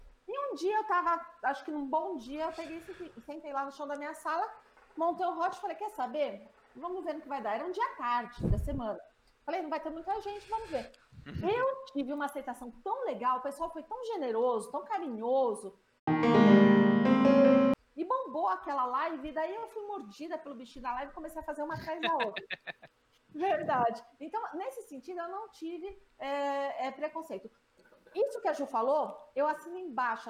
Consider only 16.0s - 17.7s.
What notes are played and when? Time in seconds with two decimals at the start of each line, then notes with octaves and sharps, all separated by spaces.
16.07 D#3
16.23 A#3
16.34 G#3
16.47 G3
17.05 C4
17.25 C#4
17.45 C4